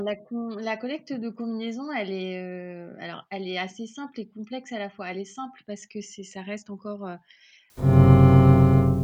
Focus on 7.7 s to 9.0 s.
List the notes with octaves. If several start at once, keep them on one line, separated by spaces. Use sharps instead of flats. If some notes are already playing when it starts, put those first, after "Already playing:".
F#1 C3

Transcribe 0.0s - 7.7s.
la, collecte de combinaisons, elle est, euh, alors elle est assez simple et complexe à la fois. Elle est simple parce que ça reste encore euh,